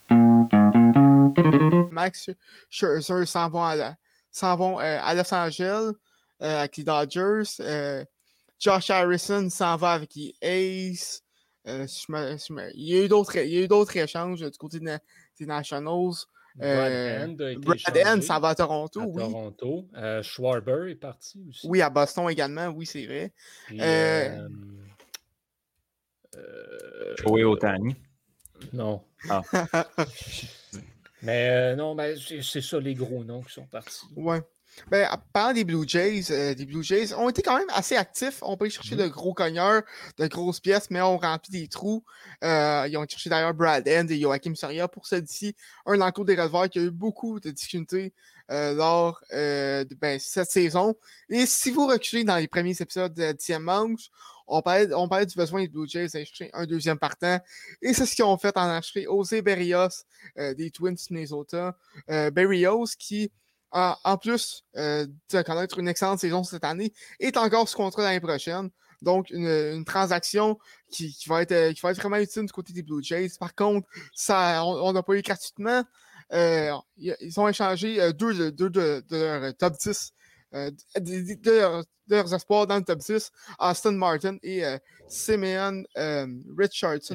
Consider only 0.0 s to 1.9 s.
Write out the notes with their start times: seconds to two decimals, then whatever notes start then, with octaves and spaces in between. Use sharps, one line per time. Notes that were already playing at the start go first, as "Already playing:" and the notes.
0.11 A#2
0.53 G#2
0.75 A#2
0.96 C#3
1.38 F3
1.45 D#3
1.53 C#3
1.60 D#3
1.72 F3